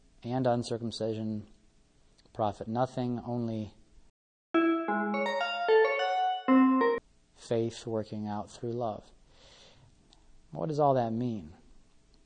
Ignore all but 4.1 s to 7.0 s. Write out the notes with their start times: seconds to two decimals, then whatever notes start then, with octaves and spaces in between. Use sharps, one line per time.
4.54 E4
4.88 G#3
5.14 C#5
5.26 A#5
5.41 F5
5.69 A4
5.85 C#5
5.99 F#5
6.48 C4
6.81 A#4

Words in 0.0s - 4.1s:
and uncircumcision profit nothing, only